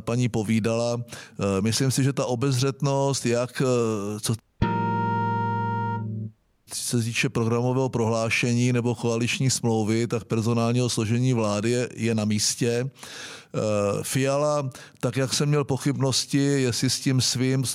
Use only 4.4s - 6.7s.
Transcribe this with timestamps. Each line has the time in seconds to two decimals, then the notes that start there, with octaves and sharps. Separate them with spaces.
4.62 A2 F3 G3 A#4